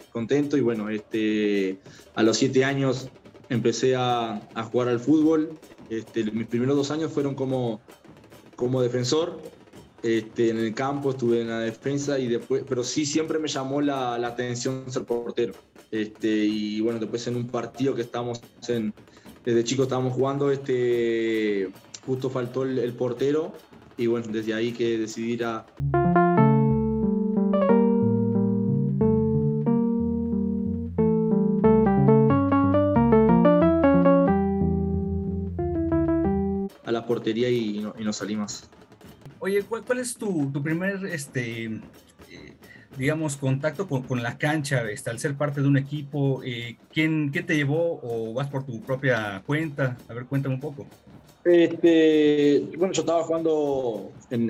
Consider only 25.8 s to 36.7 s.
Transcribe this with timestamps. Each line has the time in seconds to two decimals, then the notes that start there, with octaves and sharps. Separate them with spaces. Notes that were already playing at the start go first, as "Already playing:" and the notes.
Already playing: D2 C#3
25.94 F4
26.05 F3
26.16 F4
26.37 C#3 A3 A4
26.71 C#2
27.03 G3
27.37 G3
27.53 D5
27.62 C#5
27.69 G3 A#3 A#4
28.02 A2
28.35 G3
28.68 C#3
29.01 F2 A3 A4
29.34 D3
29.66 G3 A#3 A#4
30.00 E2
30.32 G3
30.65 F2
30.98 E3 A3 A4
31.32 G3
31.64 C#2 A3 A4
31.86 G3 G4
31.98 C#3
32.08 A3 A4
32.30 G2 C#4 C#5
32.52 C#4 C#5
32.63 G2
32.74 D4 D5
32.96 C#2 A#3 A#4
33.12 A3 A4
33.29 F3 A#3 A#4
33.45 D4 D5
33.62 E2 E4 E5
33.84 C#4 C#5
33.94 F3
34.05 C#4 C#5
34.27 E2 G3 G4
34.61 E2
34.94 F2
35.27 F2
35.59 D2 F4
35.75 E4
35.92 D2 E4
36.08 E4
36.25 E2 G3 G4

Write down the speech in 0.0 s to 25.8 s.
contento y bueno, este, a los siete años empecé a, a jugar al fútbol, este, mis primeros dos años fueron como, como defensor este, en el campo, estuve en la defensa y después, pero sí siempre me llamó la, la atención ser portero. Este, y bueno, después en un partido que estamos en, desde chicos estábamos jugando, este, justo faltó el, portero y bueno, desde ahí que decidí ir a,